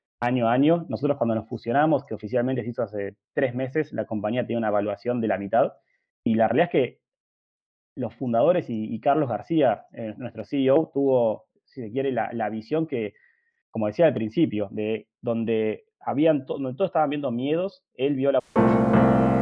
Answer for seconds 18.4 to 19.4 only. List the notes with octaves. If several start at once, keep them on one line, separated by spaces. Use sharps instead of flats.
C2 A#2 A3 C4
C2 A#2 A3 C4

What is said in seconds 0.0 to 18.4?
año a año. Nosotros cuando nos fusionamos, que oficialmente se hizo hace tres meses, la compañía tiene una evaluación de la mitad y la realidad es que los fundadores y, Carlos García, eh, nuestro CEO, tuvo, si se quiere, la visión que como decía al principio, de donde habían donde todos estaban viendo miedos, él vio la